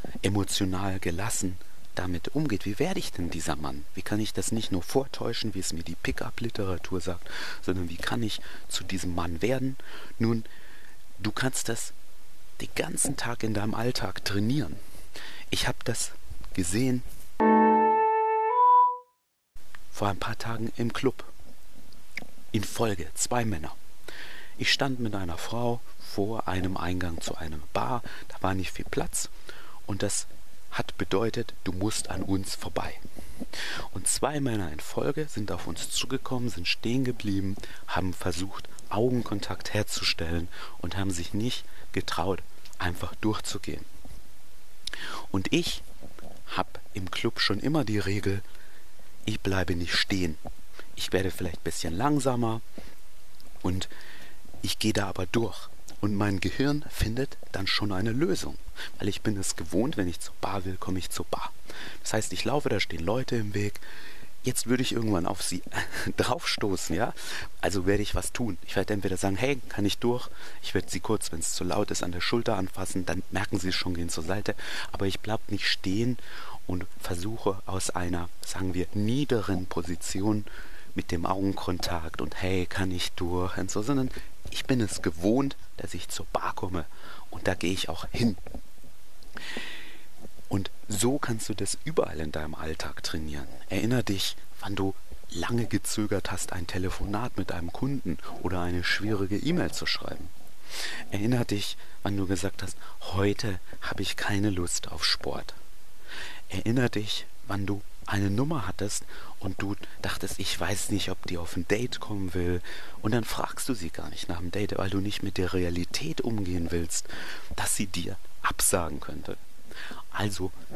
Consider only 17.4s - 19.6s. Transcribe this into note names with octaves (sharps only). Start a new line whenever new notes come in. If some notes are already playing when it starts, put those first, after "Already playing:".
Already playing: B2 A3 D#4 A4
B4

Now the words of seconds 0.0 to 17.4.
emotional gelassen damit umgeht. Wie werde ich denn dieser Mann? Wie kann ich das nicht nur vortäuschen, wie es mir die Pickup-Literatur sagt, sondern wie kann ich zu diesem Mann werden? Nun, du kannst das den ganzen Tag in deinem Alltag trainieren. Ich habe das gesehen